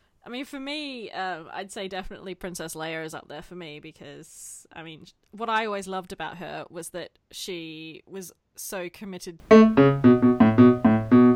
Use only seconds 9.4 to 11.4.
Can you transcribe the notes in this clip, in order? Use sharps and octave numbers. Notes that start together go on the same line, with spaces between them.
A3
C#3
B2
B2
A2
B2
A2
B2